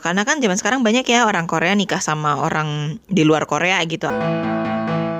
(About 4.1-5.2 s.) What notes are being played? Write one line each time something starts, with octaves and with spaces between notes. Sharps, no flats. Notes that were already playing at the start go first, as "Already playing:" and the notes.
Already playing: A2 B4
E3
A2
A2
E3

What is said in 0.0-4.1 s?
Karena kan zaman sekarang banyak ya orang Korea nikah sama orang di luar Korea gitu.